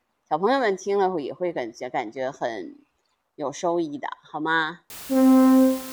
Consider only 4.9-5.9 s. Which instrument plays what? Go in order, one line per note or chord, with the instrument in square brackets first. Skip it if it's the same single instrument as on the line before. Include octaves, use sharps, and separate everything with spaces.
[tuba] C4